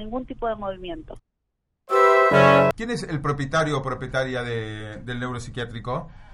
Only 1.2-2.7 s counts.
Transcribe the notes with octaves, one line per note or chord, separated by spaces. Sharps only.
G4 B4 C5 E5 E6
F#1 C#4 D5 E5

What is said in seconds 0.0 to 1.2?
ningún tipo de movimiento.